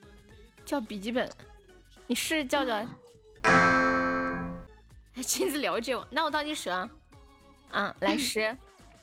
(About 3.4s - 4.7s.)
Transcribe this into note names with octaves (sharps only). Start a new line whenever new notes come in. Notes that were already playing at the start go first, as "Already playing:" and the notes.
F2 A2